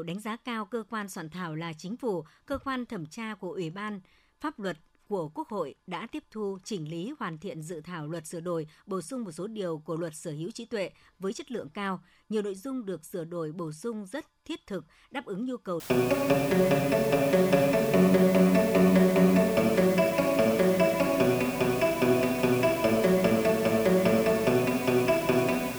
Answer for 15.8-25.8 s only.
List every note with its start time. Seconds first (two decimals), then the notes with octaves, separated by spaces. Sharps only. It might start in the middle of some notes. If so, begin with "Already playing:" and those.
15.90 B2
16.11 C#4
16.30 C#3
16.51 F#3
16.71 C#3
16.92 A3
17.13 C#3
17.33 F#3
17.53 C#3
17.73 A3
17.94 F#2
18.14 F#3
18.35 F#2
18.55 A3
18.75 F#2
18.96 F#3
19.16 F#2
19.36 A3
19.57 A2
19.78 F#3
19.98 E4
20.18 C#4
20.39 A2
20.59 F#3
20.80 E4
21.00 C#4
21.20 B2
21.41 B3
21.61 B2
21.82 E4
22.02 B2
22.23 B3
22.43 B2
22.63 E4
22.84 A2
23.04 F#3
23.24 A2
23.45 A3
23.65 A2
23.86 F#3
24.06 A2
24.26 A3
24.47 B2
24.67 B3
24.88 B2
25.08 E4
25.29 B2
25.49 B3